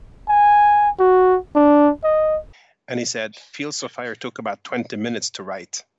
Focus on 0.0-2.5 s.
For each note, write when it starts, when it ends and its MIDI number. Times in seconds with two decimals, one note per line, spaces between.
0.29 0.90 80
1.00 1.37 66
1.55 1.90 62
2.04 2.38 75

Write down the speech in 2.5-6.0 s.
And he said, Fields of Fire took about 20 minutes to write.